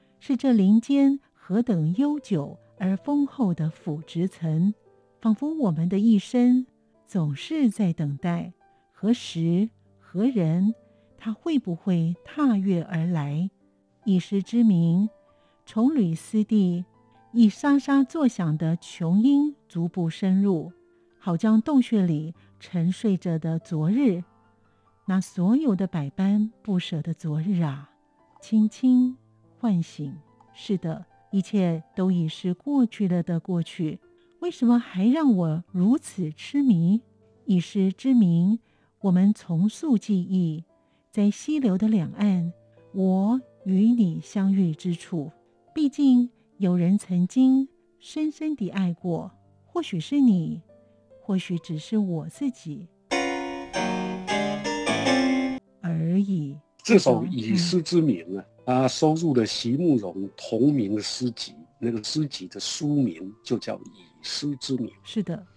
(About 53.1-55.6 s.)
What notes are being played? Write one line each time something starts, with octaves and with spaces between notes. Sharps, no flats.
C#4 F4 B4 F#5 A#5
D#2 F#3 G5
D3 G#3 G4 G#4
D4 A#4
A1 A2 E3 B3 C#4 D6
C4 C#4 F4 A4 C5 D5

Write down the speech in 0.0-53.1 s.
是这林间何等悠久而丰厚的腐殖层，仿佛我们的一生总是在等待何时何人，他会不会踏月而来？一时之名，重履斯地，以沙沙作响的琼音逐步深入。好将洞穴里沉睡着的昨日，那所有的百般不舍的昨日啊，轻轻唤醒。是的，一切都已是过去了的过去。为什么还让我如此痴迷？以诗之名，我们重塑记忆，在溪流的两岸，我与你相遇之处。毕竟有人曾经深深地爱过，或许是你，或许只是我自己